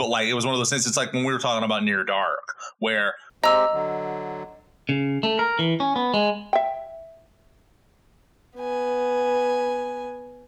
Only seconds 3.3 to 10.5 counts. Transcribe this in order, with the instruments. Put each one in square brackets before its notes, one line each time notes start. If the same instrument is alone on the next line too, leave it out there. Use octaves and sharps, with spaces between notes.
[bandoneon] G#3 C4 G4 [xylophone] D#5 E6 [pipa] A#5
[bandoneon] D3 F#3
[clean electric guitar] C#3
A3
A#4
E3
C#4
B3
G#3
[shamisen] E5 G5
[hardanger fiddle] B3 G#5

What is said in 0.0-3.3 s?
but like it was one of those things. It's like when we were talking about Near Dark, where